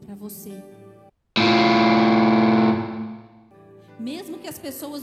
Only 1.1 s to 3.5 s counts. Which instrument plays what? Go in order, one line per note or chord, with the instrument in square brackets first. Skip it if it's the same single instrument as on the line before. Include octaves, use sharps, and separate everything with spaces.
[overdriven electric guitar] A2 F4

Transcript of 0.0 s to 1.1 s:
para você.